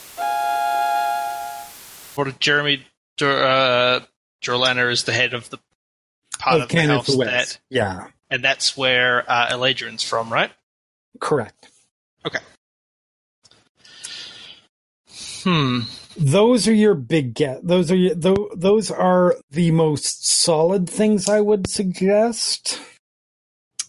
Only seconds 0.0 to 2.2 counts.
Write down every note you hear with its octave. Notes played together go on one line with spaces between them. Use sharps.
F5 G#5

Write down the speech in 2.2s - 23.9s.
order: Jeremy uh, Jorlanna is the head of the part of, of the house West. that, yeah, and that's where uh, Eladrin's from, right? Correct. Okay. Hmm. Those are your big get. Those are your, those are the most solid things I would suggest.